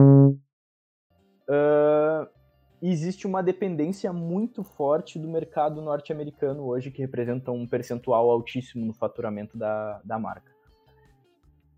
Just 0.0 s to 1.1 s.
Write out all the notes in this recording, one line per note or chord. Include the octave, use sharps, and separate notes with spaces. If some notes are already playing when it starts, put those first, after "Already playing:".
Already playing: C#3